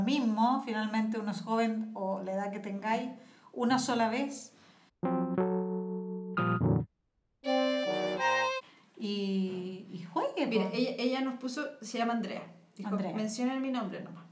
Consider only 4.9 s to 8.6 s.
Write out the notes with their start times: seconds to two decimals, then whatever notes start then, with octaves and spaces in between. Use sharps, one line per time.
5.03 F3 F#3 C4
5.37 F#3 A4
6.37 A#2 F3 G3 D#6 F6
6.61 F2 A#2 D3 E3 F#3
7.45 C4 D5
7.86 E2 D#3 F#3
8.19 A#2 C5 G5 A#5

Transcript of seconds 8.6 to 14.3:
y, y juegue. Mira, ella, ella nos puso, se llama Andrea. Dijo, Andrea. mencionen mi nombre nomás.